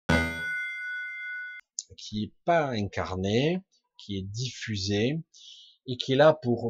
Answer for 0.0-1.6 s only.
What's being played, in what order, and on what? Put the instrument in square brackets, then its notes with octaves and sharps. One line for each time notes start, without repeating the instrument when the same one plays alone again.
[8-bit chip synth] E2 [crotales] F#6 C7